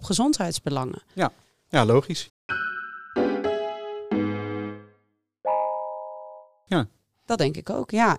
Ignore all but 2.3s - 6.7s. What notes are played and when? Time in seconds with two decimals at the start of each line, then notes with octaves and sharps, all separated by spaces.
2.49 E6 F#6 G6 D#7
3.16 G#3 B3 C#4 D4 F4 G4
3.44 G#4 E5
4.12 G#2 B3
5.45 C5 D#5 G#5 A#5 B5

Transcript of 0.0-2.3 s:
gezondheidsbelangen. Ja, ja logisch.